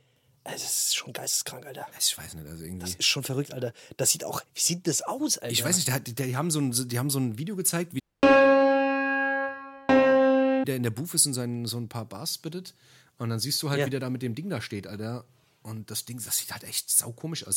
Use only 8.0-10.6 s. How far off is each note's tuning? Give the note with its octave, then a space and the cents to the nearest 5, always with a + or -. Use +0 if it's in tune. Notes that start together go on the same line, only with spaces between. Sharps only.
C#4 -35
C4 +20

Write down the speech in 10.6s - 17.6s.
der in der Booth ist und sein, so ein paar Bars spittet. Und dann siehst du halt, Ja. wie der da mit dem Ding da steht, Alter. Und das Ding, das sieht halt echt saukomisch aus.